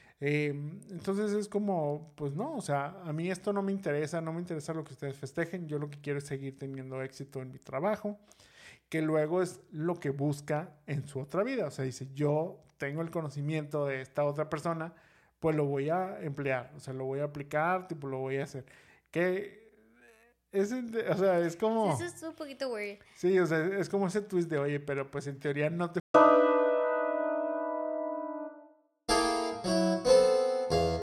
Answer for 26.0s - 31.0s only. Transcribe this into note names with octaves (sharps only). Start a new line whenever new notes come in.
D4 D#4 B4 E5
A#3 E4 G#4 A4 F5 G5
F#3 E4
B3 C4 A4
E2 F5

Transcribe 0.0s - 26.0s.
eh, entonces es como, pues no, o sea, a mí esto no me interesa, no me interesa lo que ustedes festejen, yo lo que quiero es seguir teniendo éxito en mi trabajo, que luego es lo que busca en su otra vida, o sea, dice, yo tengo el conocimiento de esta otra persona, pues lo voy a emplear, o sea, lo voy a aplicar, tipo, lo voy a hacer. Que es, o sea, es como... Sí, eso es un poquito weird. Sí, o sea, es como ese twist de, oye, pero pues en teoría no te